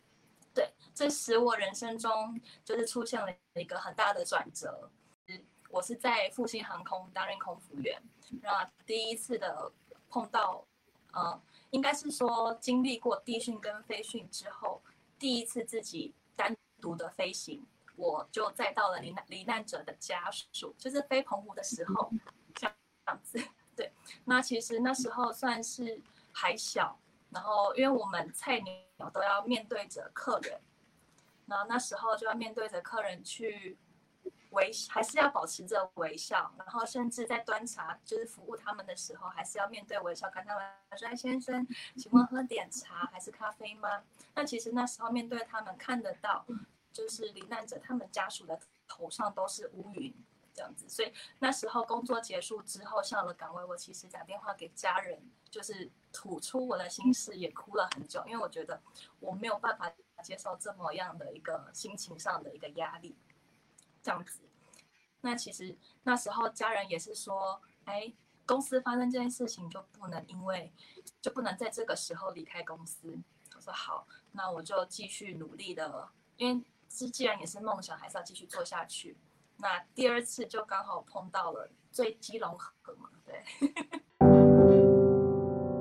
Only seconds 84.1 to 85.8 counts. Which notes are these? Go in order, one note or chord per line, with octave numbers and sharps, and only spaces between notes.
F#2 D3 G3 B3 G5
B2 G3 C4